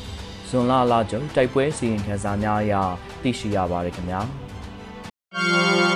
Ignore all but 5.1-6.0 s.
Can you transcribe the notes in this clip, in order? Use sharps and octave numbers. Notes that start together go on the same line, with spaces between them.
F3 G3 F5 C#6 F6 G6